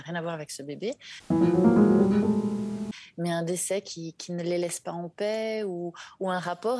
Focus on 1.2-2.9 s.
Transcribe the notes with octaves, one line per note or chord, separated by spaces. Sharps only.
E3
F3
F#3
A#3
G#3
F#3
G3
G#3
A3